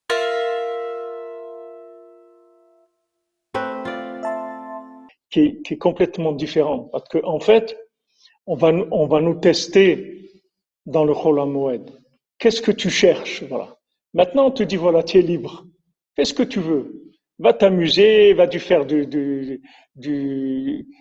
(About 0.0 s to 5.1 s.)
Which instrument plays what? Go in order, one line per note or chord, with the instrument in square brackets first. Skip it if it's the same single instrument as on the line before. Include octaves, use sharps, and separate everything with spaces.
[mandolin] F4 A#4 E5 F5
[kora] A3 C4 B4
F4 D5
[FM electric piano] E5 A5 C6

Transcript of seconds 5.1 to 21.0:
est, qui est, complètement différent. Parce qu'en en fait, on va, on va nous tester dans le Chol Moed. Qu'est-ce que tu cherches? Voilà. Maintenant, on te dit, voilà, tu es libre. Fais ce que tu veux. Va t'amuser, va tu faire du, du, du,